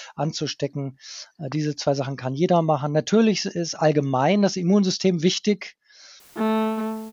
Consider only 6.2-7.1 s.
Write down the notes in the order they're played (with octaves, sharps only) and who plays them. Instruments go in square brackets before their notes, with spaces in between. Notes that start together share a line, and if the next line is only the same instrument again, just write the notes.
[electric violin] A3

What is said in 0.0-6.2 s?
anzustecken. Äh, diese zwei Sachen kann jeder machen. Natürlich ist allgemein das Immunsystem wichtig.